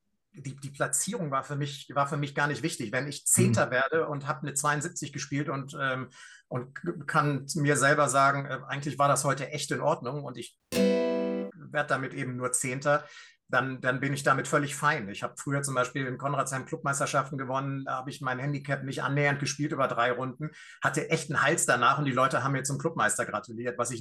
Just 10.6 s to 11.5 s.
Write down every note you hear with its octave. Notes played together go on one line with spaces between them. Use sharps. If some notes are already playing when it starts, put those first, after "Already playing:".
G3 B3 E4 C5